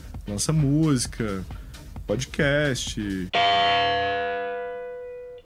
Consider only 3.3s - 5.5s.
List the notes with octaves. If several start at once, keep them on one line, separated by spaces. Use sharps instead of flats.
B4 F5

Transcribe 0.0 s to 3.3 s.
lança música, podcast